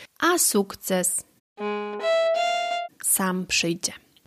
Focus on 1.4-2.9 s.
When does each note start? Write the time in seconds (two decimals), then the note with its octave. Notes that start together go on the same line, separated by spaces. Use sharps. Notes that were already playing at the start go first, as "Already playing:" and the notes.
1.59 G#3
2.01 E5
2.36 F5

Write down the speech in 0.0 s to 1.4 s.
a sukces